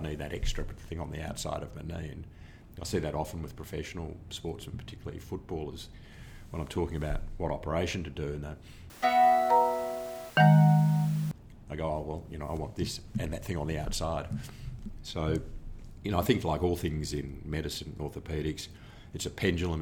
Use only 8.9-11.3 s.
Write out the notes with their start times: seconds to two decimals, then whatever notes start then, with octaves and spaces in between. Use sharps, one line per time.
9.02 B3 F#4 E5
9.50 B4 A#5
10.37 D#3 G#3 F#5 A#5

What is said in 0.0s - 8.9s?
need that extra thing on the outside of my knee. And I see that often with professional sportsmen, particularly footballers, when I'm talking about what operation to do, and they,